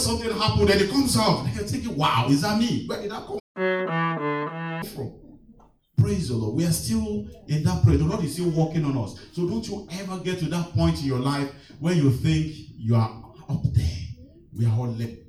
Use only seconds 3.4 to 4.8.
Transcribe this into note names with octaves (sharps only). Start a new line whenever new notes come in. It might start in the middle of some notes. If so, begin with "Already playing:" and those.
F#3
E3
D3
E3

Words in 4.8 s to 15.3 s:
from? Praise the Lord. We are still in that prayer. The Lord is still working on us. So don't you ever get to that point in your life where you think you are up there. We are all left.